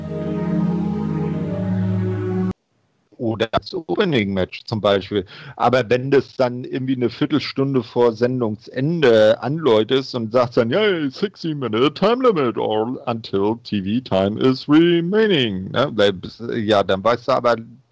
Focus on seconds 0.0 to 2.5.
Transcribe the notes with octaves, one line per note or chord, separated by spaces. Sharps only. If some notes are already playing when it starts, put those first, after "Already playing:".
Already playing: F2 D#3 G#3 D#4
D#4
G#2 F#3 D4
D#4
F#4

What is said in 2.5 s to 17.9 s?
oder das Opening-Match zum Beispiel. Aber wenn das dann irgendwie eine Viertelstunde vor Sendungsende anläutest und sagst dann, ja, 60 Minute Time Limit or until TV Time is remaining. Ne? Ja, dann weißt du aber